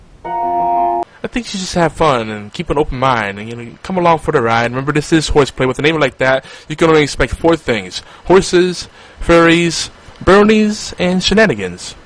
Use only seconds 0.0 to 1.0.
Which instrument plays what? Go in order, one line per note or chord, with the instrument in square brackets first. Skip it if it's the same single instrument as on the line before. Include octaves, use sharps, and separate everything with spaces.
[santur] F3 F#5 A#5
C4 F4
F3 G#5 C6
C4 F4 G#5 C6